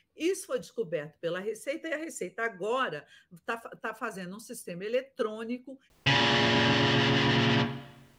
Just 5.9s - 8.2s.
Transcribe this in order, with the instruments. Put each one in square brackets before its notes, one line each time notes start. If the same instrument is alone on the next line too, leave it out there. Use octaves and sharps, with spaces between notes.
[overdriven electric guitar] A#2 C#3